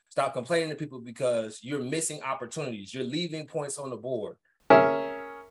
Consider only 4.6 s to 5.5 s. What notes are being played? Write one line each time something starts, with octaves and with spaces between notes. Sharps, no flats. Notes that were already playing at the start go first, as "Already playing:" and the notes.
C#4 G#4 A#4 E5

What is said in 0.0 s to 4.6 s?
Stop complaining to people because you're missing opportunities. You're leaving points on the board,